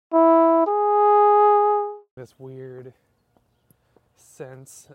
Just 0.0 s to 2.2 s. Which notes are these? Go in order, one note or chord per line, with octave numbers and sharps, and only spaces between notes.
E4
G#4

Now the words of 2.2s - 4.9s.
this weird sense,